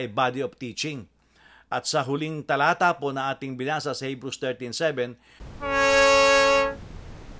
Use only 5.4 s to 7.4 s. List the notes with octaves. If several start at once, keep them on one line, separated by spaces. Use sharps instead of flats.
C#4 A4 C#5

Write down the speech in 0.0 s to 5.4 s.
ay body of teaching. At sa huling talata po na ating binasa sa Hebrews 13.7,